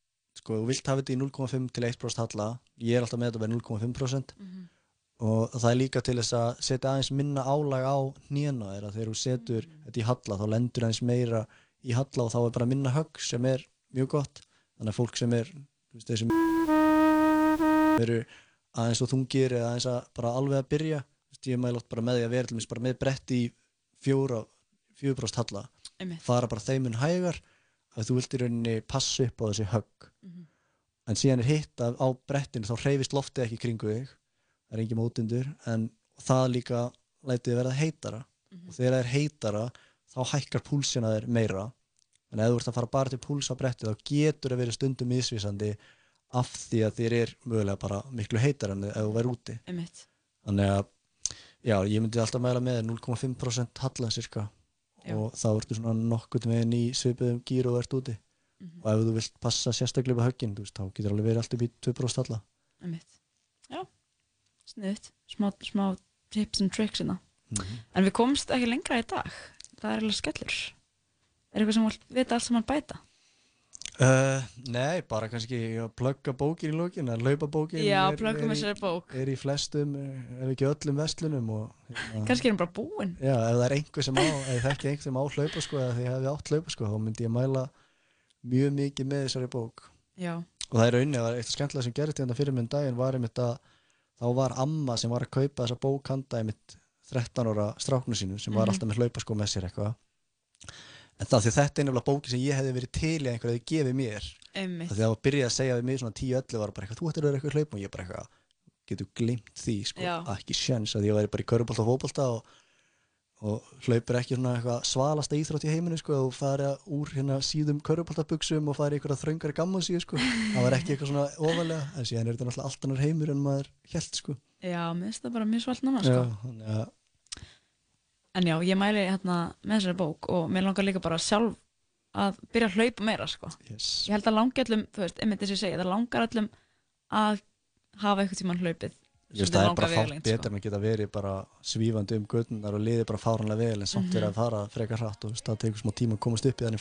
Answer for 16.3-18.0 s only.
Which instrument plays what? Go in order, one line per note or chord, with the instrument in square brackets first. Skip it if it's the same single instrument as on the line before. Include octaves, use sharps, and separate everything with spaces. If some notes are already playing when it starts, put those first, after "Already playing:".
Already playing: [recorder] E4
D#4
E4
D#4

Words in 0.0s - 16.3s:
sko, þú vilt hafa þetta í 0,5 til 1% halla, ég er alltaf með þetta með 0,5% Mhm. og það er líka til þess að setja aðeins minna álag á hnjena þeirra, þegar þú setur þetta í halla, þá lendur aðeins meira í halla og þá er bara minna högg sem er mjög gott, þannig að fólk sem er,